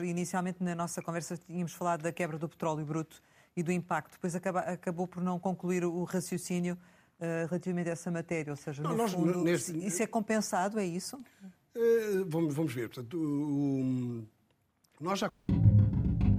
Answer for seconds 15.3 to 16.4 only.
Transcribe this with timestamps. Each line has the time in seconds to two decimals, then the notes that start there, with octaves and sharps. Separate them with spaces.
15.49 A1
15.64 G#2
15.79 C2
15.93 B1
16.05 A1
16.21 G1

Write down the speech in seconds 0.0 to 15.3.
inicialmente na nossa conversa tínhamos falado da quebra do petróleo bruto e do impacto, depois acaba, acabou por não concluir o raciocínio uh, relativamente a essa matéria, ou seja, não, no nós, fundo, neste... isso é compensado, é isso? Uh, vamos, vamos ver. Portanto, o, o, nós já